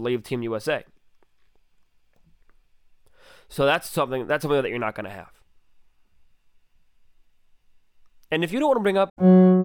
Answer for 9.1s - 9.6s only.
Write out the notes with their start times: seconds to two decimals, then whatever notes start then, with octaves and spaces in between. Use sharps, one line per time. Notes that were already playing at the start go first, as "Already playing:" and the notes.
9.20 F#3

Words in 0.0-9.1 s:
leave Team USA. So that's something that's something that you're not going to have. And if you don't want to bring up